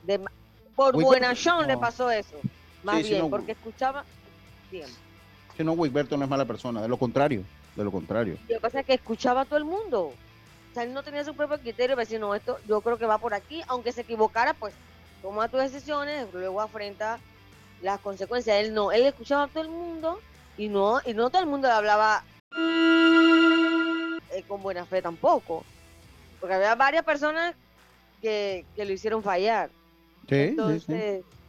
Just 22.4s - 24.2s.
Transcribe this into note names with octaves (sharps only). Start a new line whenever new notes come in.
E4 F6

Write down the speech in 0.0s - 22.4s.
De, por buena Sean le pasó eso. Más bien, porque escuchaba bien. Que no, Wigberto no es mala persona, de lo contrario, de lo contrario. Lo que pasa es que escuchaba a todo el mundo. O sea, él no tenía su propio criterio para decir, no, esto yo creo que va por aquí, aunque se equivocara, pues toma tus decisiones, luego afrenta las consecuencias. Él no, él escuchaba a todo el mundo y no, y no todo el mundo le hablaba